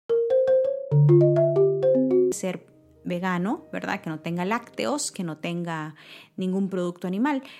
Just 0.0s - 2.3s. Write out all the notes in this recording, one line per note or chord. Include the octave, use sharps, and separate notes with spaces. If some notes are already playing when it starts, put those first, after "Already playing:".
A#4
C5
C5
C#5
D3
F4
D#5
E5
G4
C5
C4
F#4